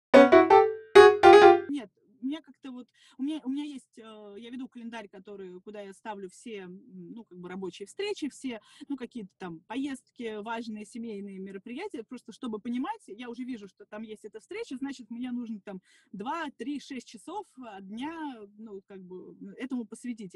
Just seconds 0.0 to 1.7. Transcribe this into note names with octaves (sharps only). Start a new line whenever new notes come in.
B3 C#4
E4 F#4
G4 A4
F#4 G#4
F4 G4
G#4
F4 G4